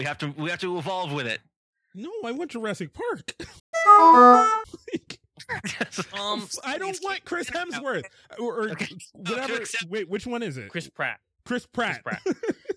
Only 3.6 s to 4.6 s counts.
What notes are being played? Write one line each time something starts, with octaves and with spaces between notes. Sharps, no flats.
E5
G#4
E4
B3
A4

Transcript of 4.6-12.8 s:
Like, Um, I don't want Chris Hemsworth or, or Okay. whatever. accept- Wait, which one is it? Chris Pratt. Chris Pratt. Pratt.